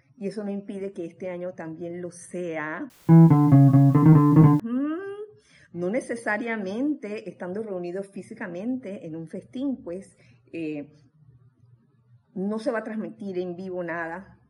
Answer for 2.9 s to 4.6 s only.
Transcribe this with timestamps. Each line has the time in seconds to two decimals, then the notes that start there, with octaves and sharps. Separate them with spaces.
3.09 E3
3.30 D3
3.52 C#3
3.73 C#3
3.95 D3
4.06 D#3
4.15 D3
4.36 D#3
4.44 D3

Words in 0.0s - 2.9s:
Y eso no impide que este año también lo sea.